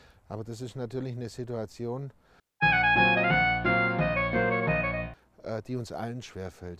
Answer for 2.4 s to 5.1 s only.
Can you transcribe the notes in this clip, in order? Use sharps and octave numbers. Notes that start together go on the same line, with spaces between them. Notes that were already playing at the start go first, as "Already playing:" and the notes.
A#1 G#5
F#5
G#5
A#2 F#3 C4 F4 G#5
D#5
F5
A#1 F#5
A#2 F#3 C4 F4 F5
A#1 D#5
C#5
A#2 F#3 A#3 C5
C#5
C#5
A#1 D#5
C#5
D#5